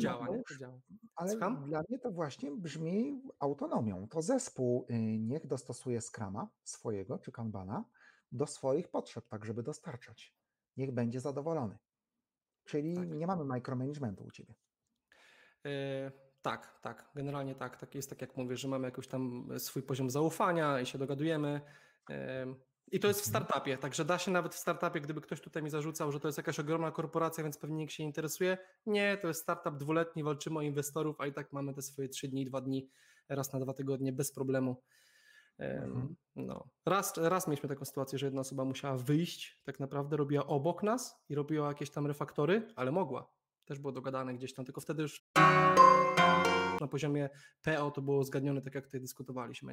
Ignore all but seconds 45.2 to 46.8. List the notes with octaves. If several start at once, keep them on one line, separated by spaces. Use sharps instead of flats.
F#2 D#3 F#3 C#5
C5
F#2 F3 C5
A#4